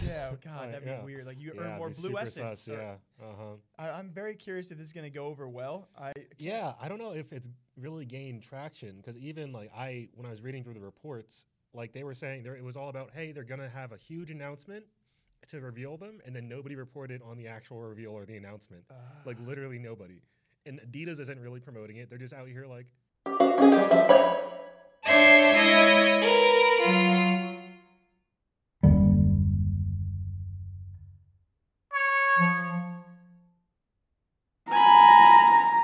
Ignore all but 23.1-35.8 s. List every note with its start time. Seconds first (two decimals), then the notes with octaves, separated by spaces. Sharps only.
23.26 G4
23.40 F#4 F5
23.58 C#4 D#4 G#4
23.72 G3 G4
23.91 F3 E5
24.09 D#4 C#5 B5
25.05 D4 C5 C#5 E5 A5
25.55 G#3 E4 C#5 D#5
26.21 A#4 B4
26.81 F#3 F4
28.83 F#1 D#2 D3 G3
31.94 C#5
32.39 F3
34.71 G#5 A#5 B5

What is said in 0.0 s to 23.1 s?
Yeah, oh, God, that'd be yeah. weird. Like you Yeah, earn more blue essence. sus, or- yeah. Uh huh. I, I'm very curious if this is going to go over well. I Yeah, I don't know if it's really gained traction because even like I, when I was reading through the reports, like they were saying there, it was all about, hey, they're gonna have a huge announcement to reveal them, and then nobody reported on the actual reveal or the announcement. like literally nobody. And Adidas isn't really promoting it; they're just out here like,